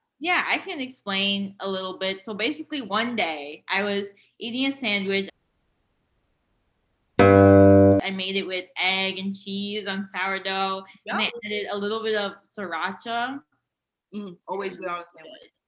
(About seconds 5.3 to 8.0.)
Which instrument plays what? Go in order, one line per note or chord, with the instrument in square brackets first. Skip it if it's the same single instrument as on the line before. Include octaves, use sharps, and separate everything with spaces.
[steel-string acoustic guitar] G2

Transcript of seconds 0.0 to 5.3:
Yeah, I can explain a little bit. So basically, one day I was eating a sandwich.